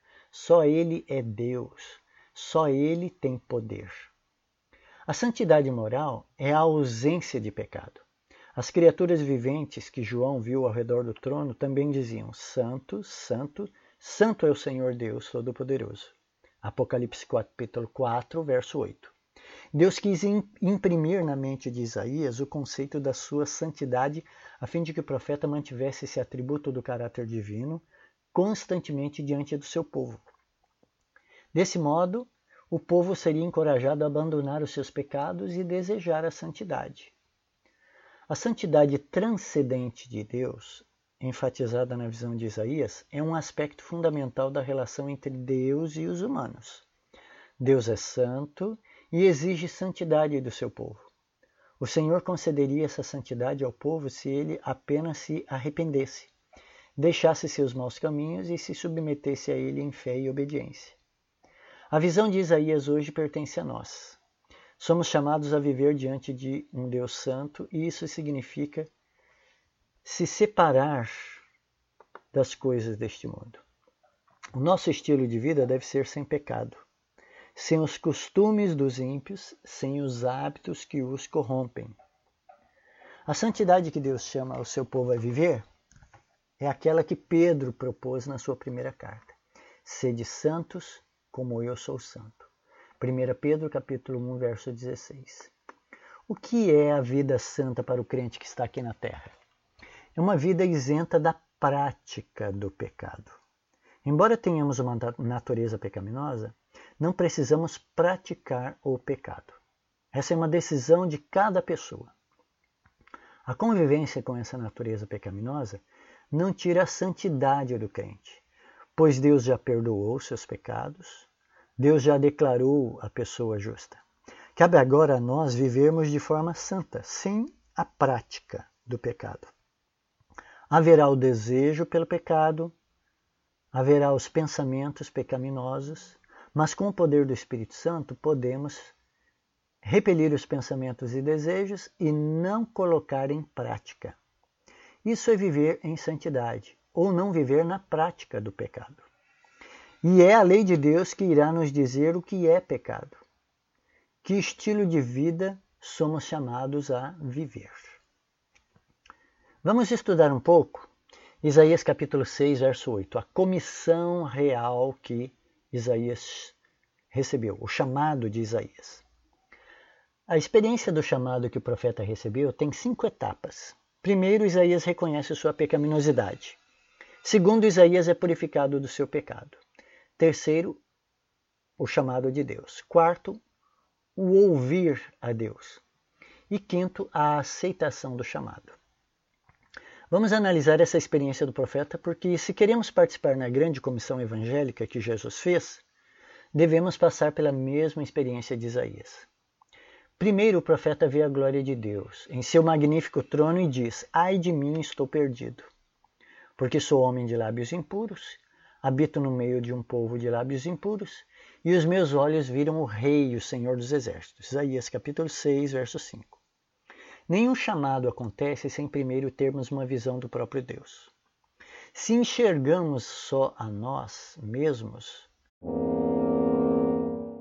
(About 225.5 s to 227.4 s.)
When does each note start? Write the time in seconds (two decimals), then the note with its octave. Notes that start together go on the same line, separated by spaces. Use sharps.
225.64 E2 G2 A#3 C4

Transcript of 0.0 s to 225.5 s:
Só ele é Deus. Só ele tem poder. A santidade moral é a ausência de pecado. As criaturas viventes que João viu ao redor do trono também diziam: Santo, Santo, Santo é o Senhor Deus Todo-Poderoso. Apocalipse capítulo 4, verso 8. Deus quis imprimir na mente de Isaías o conceito da sua santidade, a fim de que o profeta mantivesse esse atributo do caráter divino constantemente diante do seu povo. Desse modo, o povo seria encorajado a abandonar os seus pecados e desejar a santidade. A santidade transcendente de Deus enfatizada na visão de Isaías, é um aspecto fundamental da relação entre Deus e os humanos. Deus é santo e exige santidade do seu povo. O Senhor concederia essa santidade ao povo se ele apenas se arrependesse, deixasse seus maus caminhos e se submetesse a ele em fé e obediência. A visão de Isaías hoje pertence a nós. Somos chamados a viver diante de um Deus santo e isso significa se separar das coisas deste mundo. O nosso estilo de vida deve ser sem pecado. sem os costumes dos ímpios, sem os hábitos que os corrompem. A santidade que Deus chama o seu povo a viver é aquela que Pedro propôs na sua primeira carta. Sede santos, como eu sou santo. 1 Pedro capítulo 1, verso 16. O que é a vida santa para o crente que está aqui na terra? É uma vida isenta da prática do pecado. Embora tenhamos uma natureza pecaminosa, não precisamos praticar o pecado. Essa é uma decisão de cada pessoa. A convivência com essa natureza pecaminosa não tira a santidade do crente, pois Deus já perdoou seus pecados, Deus já declarou a pessoa justa. Cabe agora a nós vivermos de forma santa, sem a prática do pecado. Haverá o desejo pelo pecado, haverá os pensamentos pecaminosos, mas com o poder do Espírito Santo podemos repelir os pensamentos e desejos e não colocar em prática. Isso é viver em santidade, ou não viver na prática do pecado. E é a lei de Deus que irá nos dizer o que é pecado. Que estilo de vida somos chamados a viver? Vamos estudar um pouco Isaías capítulo 6, verso 8. A comissão real que Isaías recebeu, o chamado de Isaías. A experiência do chamado que o profeta recebeu tem cinco etapas. Primeiro, Isaías reconhece sua pecaminosidade. Segundo, Isaías é purificado do seu pecado. Terceiro, o chamado de Deus. Quarto, o ouvir a Deus. E quinto, a aceitação do chamado. Vamos analisar essa experiência do profeta, porque se queremos participar na grande comissão evangélica que Jesus fez, devemos passar pela mesma experiência de Isaías. Primeiro, o profeta vê a glória de Deus em seu magnífico trono e diz: Ai de mim, estou perdido, porque sou homem de lábios impuros, habito no meio de um povo de lábios impuros, e os meus olhos viram o Rei, o Senhor dos Exércitos. Isaías capítulo 6, verso 5. Nenhum chamado acontece sem primeiro termos uma visão do próprio Deus. Se enxergamos só a nós mesmos